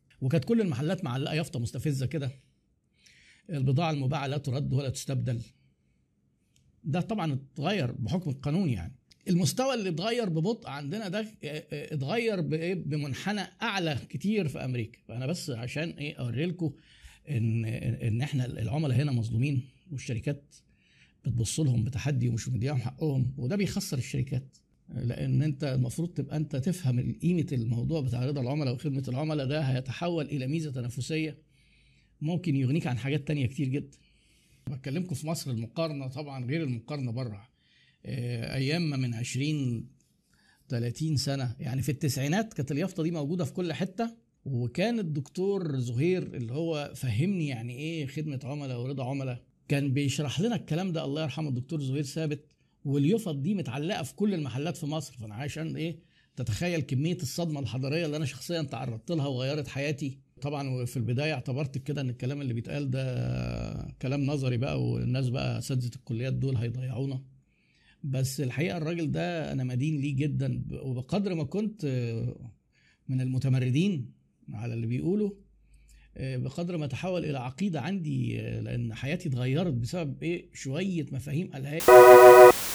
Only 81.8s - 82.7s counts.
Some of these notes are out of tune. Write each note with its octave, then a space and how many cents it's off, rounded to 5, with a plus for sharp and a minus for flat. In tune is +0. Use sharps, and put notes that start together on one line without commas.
F#4 +0 B4 +0 D#5 +0